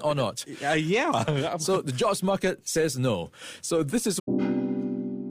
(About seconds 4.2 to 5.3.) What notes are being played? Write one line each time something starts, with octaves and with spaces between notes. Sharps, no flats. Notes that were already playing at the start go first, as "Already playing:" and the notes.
C3 G3 B3 D4 F4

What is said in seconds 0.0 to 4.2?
or not? Uh, yeah. So the jobs market says no. So this is